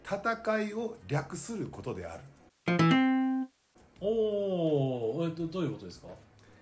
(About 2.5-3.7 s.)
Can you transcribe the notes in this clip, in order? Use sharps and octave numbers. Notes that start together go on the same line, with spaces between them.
F3
E3
C4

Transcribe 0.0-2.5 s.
戦いを略することである